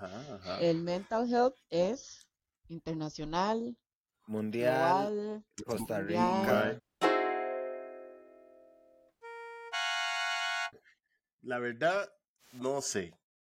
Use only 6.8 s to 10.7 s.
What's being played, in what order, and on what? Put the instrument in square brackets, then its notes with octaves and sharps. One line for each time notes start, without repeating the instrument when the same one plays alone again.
[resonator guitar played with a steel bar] C4 D#4 E4 F#4 G#4 C5
[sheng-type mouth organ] A#4
F5 F#5 G#5 A#5 C#6 F#6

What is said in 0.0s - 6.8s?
ajá, ajá. El mental health es internacional, Mundial, global, Costa mundial.